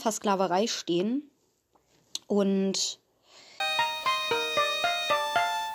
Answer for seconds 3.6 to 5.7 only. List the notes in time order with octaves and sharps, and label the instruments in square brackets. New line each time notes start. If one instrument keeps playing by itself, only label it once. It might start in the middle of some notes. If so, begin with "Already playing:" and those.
Already playing: [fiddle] D#5 [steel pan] G5
[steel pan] A#5
[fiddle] D#5 [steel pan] C6
[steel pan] A#4
D5
F5
[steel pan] D5 [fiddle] A5
[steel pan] F5